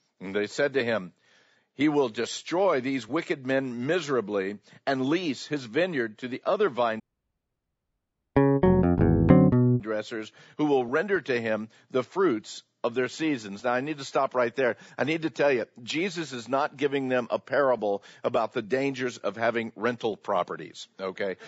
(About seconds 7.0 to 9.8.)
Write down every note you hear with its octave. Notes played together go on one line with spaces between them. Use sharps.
C#3
F1 F#3
F2
G#1 E2
F#2 D3 F#3 C4
B2